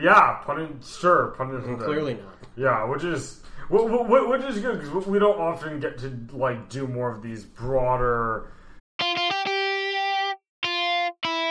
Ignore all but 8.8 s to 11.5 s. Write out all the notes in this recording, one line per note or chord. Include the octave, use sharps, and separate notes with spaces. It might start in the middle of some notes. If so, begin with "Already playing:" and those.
F4
F4
G4
G4
F4
E4